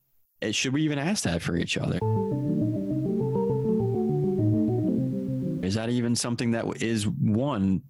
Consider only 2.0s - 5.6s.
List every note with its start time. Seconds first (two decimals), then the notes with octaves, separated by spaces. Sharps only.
2.01 A2 A4
2.16 G3
2.31 C3 D4
2.46 D#3 F#3 A3
2.61 A#2 D#4
2.76 G3 D4
2.90 C3 D#4
3.05 F#3 A3 G4
3.20 C3 A4
3.35 G3 A#4
3.49 C3 A4
3.65 F#3 A3
3.80 A#2 G4
3.94 A3 F#4
4.09 D3
4.24 G3
4.38 A2 D#4
4.53 A3
4.68 A#2 F#4
4.78 D#4
4.84 F#3 A3 C4
4.98 C3
5.13 G3
5.28 C3
5.42 D#3 F#3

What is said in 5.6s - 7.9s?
Is that even something that is one?